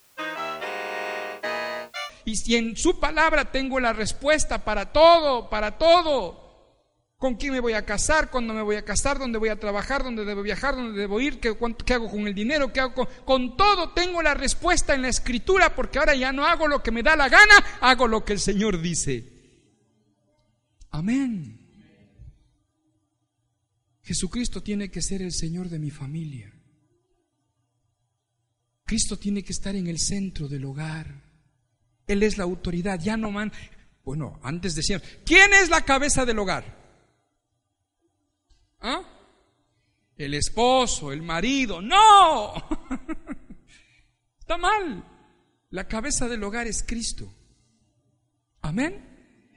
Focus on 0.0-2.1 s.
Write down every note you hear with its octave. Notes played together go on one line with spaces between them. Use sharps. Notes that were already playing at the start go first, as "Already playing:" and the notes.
E3 D#4 C5
D#2 E5
G#2 G3 A#3 F#4 D#5 F5
E2 A#2 E4 G#4 D#5
D5 F5 F#5